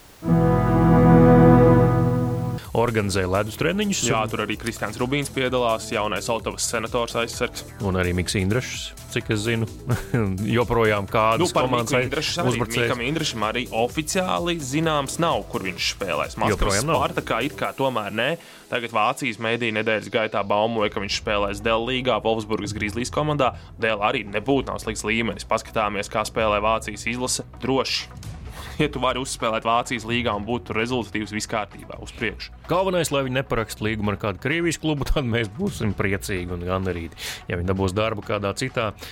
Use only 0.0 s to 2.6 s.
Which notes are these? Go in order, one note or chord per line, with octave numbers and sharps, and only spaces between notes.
G#1 G#2 B2 E3 B3